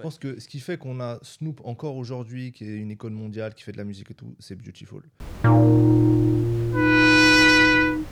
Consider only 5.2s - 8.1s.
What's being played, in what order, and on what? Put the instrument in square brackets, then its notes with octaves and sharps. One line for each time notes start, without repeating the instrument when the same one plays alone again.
[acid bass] A#2 [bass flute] D#4
[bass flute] D#4 [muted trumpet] B4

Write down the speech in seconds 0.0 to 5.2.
pense que ce qui fait qu'on a Snoop encore aujourd'hui, qui est une icône mondiale, qui fait de la musique et tout, c'est Beautiful.